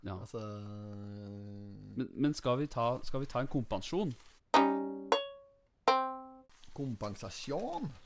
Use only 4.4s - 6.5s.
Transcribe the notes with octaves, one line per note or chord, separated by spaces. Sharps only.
G3 C#4 D#4
C#5
C4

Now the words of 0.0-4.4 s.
Ja. Altså Men, men skal, vi ta, skal vi ta en kompensasjon?